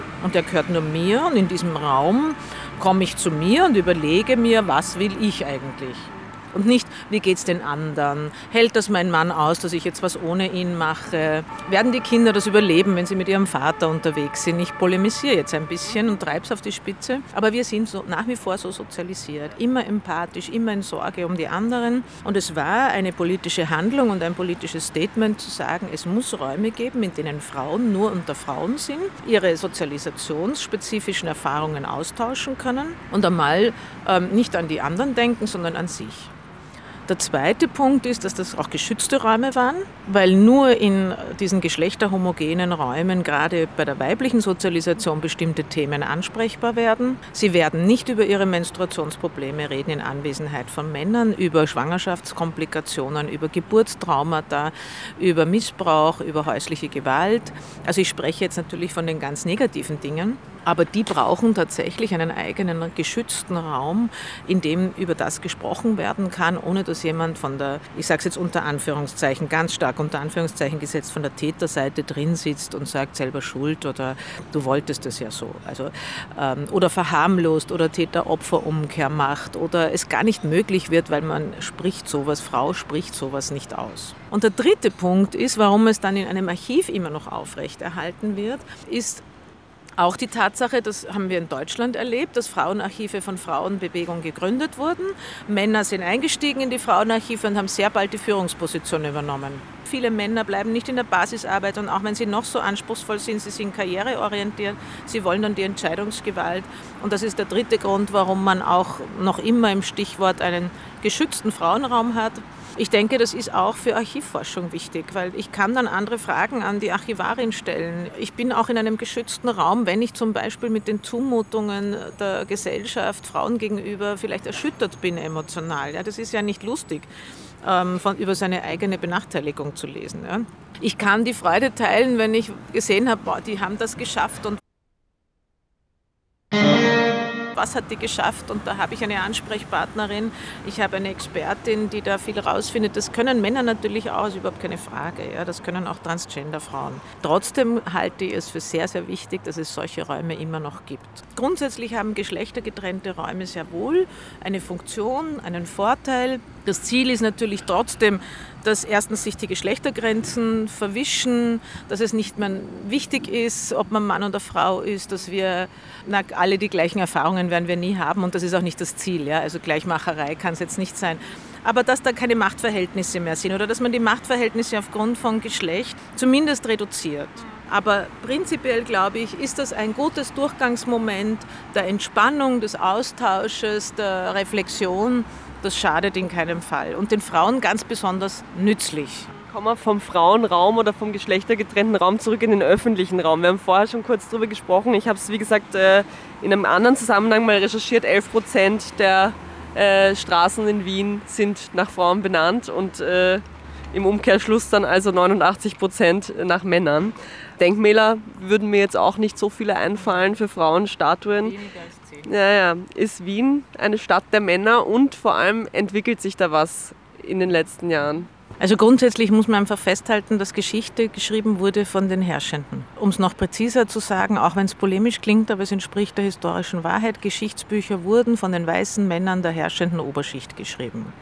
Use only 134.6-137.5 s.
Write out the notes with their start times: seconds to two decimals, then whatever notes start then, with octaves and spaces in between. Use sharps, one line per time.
136.53 G#3
136.62 D3
136.72 A#3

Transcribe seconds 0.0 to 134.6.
und der gehört nur mir und in diesem Raum komme ich zu mir und überlege mir, was will ich eigentlich. Und nicht, wie geht es den anderen? Hält das mein Mann aus, dass ich jetzt was ohne ihn mache? Werden die Kinder das überleben, wenn sie mit ihrem Vater unterwegs sind? Ich polemisiere jetzt ein bisschen und treibe es auf die Spitze. Aber wir sind so, nach wie vor so sozialisiert. Immer empathisch, immer in Sorge um die anderen. Und es war eine politische Handlung und ein politisches Statement zu sagen, es muss Räume geben, in denen Frauen nur unter Frauen sind, ihre sozialisationsspezifischen Erfahrungen austauschen können und einmal ähm, nicht an die anderen denken, sondern an sich. Der zweite Punkt ist, dass das auch geschützte Räume waren, weil nur in diesen geschlechterhomogenen Räumen gerade bei der weiblichen Sozialisation bestimmte Themen ansprechbar werden. Sie werden nicht über ihre Menstruationsprobleme reden in Anwesenheit von Männern, über Schwangerschaftskomplikationen, über Geburtstraumata, über Missbrauch, über häusliche Gewalt. Also ich spreche jetzt natürlich von den ganz negativen Dingen. Aber die brauchen tatsächlich einen eigenen geschützten Raum, in dem über das gesprochen werden kann, ohne dass jemand von der, ich sage es jetzt unter Anführungszeichen, ganz stark unter Anführungszeichen gesetzt, von der Täterseite drin sitzt und sagt selber Schuld oder du wolltest es ja so. Also, ähm, oder verharmlost oder Täter-Opfer-Umkehr macht oder es gar nicht möglich wird, weil man spricht sowas, Frau spricht sowas nicht aus. Und der dritte Punkt ist, warum es dann in einem Archiv immer noch aufrechterhalten wird, ist auch die Tatsache, das haben wir in Deutschland erlebt, dass Frauenarchive von Frauenbewegung gegründet wurden. Männer sind eingestiegen in die Frauenarchive und haben sehr bald die Führungsposition übernommen. Viele Männer bleiben nicht in der Basisarbeit und auch wenn sie noch so anspruchsvoll sind, sie sind karriereorientiert, sie wollen dann die Entscheidungsgewalt. Und das ist der dritte Grund, warum man auch noch immer im Stichwort einen geschützten Frauenraum hat. Ich denke, das ist auch für Archivforschung wichtig, weil ich kann dann andere Fragen an die Archivarin stellen. Ich bin auch in einem geschützten Raum, wenn ich zum Beispiel mit den Zumutungen der Gesellschaft Frauen gegenüber vielleicht erschüttert bin emotional. Ja, das ist ja nicht lustig ähm, von, über seine eigene Benachteiligung zu lesen. Ja. Ich kann die Freude teilen, wenn ich gesehen habe, boah, die haben das geschafft und